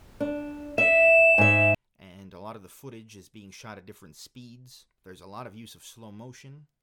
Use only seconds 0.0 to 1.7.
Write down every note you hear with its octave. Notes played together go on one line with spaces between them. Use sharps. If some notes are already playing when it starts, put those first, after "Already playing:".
D4
E5 E7
G#2 E5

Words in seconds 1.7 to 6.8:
and a lot of the footage is being shot at different speeds. There's a lot of use of slow motion.